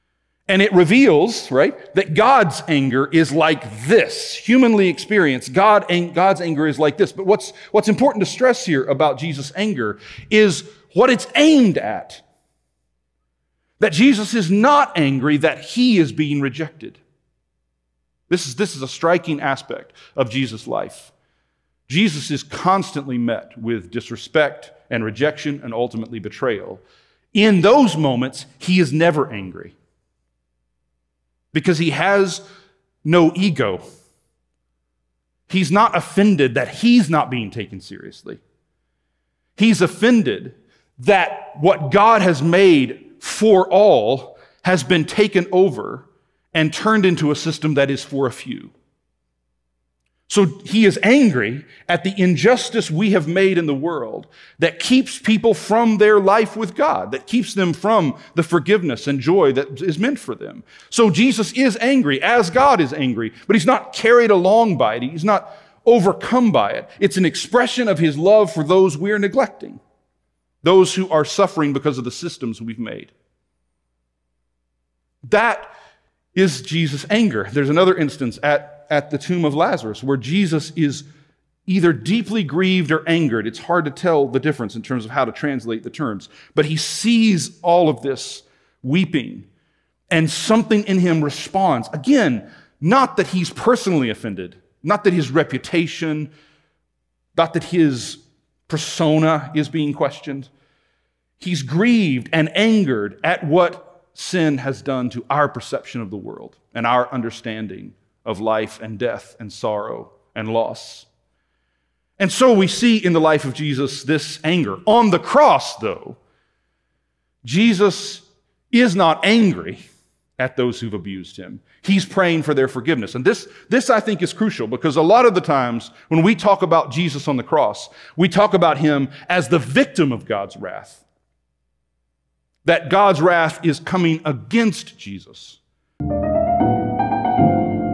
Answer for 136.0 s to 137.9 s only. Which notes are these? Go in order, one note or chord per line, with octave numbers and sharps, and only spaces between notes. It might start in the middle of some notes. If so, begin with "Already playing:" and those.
Already playing: E1 D2 D3 F5
D5
D#5
E5
F5
A#1 A2 F#3 B3 F#5
G5
G5
F#5
G#1 G2 D3 F3 A3 F5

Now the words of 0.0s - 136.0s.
and it reveals, right, that God's anger is like this. Humanly experienced, God, God's anger is like this. But what's, what's important to stress here about Jesus' anger is what it's aimed at. That Jesus is not angry that he is being rejected. This is, this is a striking aspect of Jesus' life. Jesus is constantly met with disrespect and rejection and ultimately betrayal. In those moments, he is never angry because he has no ego. He's not offended that he's not being taken seriously. He's offended that what God has made for all has been taken over and turned into a system that is for a few. So he is angry at the injustice we have made in the world that keeps people from their life with God, that keeps them from the forgiveness and joy that is meant for them. So Jesus is angry as God is angry, but he's not carried along by it. He's not overcome by it. It's an expression of his love for those we are neglecting, those who are suffering because of the systems we've made. That is Jesus' anger. There's another instance at at the tomb of Lazarus, where Jesus is either deeply grieved or angered. It's hard to tell the difference in terms of how to translate the terms. But he sees all of this weeping, and something in him responds. Again, not that he's personally offended, not that his reputation, not that his persona is being questioned. He's grieved and angered at what sin has done to our perception of the world and our understanding of life and death and sorrow and loss. And so we see in the life of Jesus this anger. On the cross, though, Jesus is not angry at those who've abused him. He's praying for their forgiveness. And this, this I think is crucial because a lot of the times when we talk about Jesus on the cross, we talk about him as the victim of God's wrath. That God's wrath is coming against Jesus.